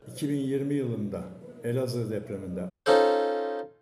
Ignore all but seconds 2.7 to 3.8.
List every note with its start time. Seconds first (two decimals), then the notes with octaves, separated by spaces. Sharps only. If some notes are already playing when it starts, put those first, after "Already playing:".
2.86 C#4 D#4 F4 A4 C5